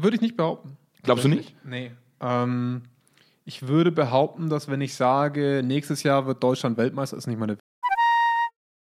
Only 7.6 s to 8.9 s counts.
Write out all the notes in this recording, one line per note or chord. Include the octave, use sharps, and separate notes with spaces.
B5
G5
A#5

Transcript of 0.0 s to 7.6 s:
Würde ich nicht behaupten. Glaubst du nicht? Nee. Ähm, ich würde behaupten, dass wenn ich sage, nächstes Jahr wird Deutschland Weltmeister, ist nicht meine